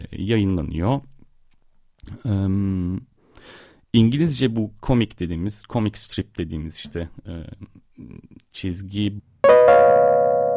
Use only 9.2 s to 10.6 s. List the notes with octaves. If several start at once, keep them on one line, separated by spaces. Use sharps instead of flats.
C#5
B4 D#5
C#5 F5